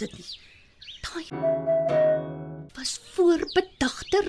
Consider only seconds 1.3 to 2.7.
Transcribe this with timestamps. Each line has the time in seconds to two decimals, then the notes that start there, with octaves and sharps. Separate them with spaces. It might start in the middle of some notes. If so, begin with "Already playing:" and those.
Already playing: D#2 C#3 E3 B3 F#4
1.42 E5
1.66 E5
1.85 E5
1.89 D#2 C#3 E3 B3 F#4 D#5